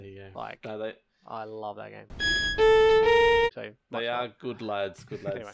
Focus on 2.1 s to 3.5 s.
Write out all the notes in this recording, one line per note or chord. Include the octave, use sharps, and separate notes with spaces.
G#6
A4
A#4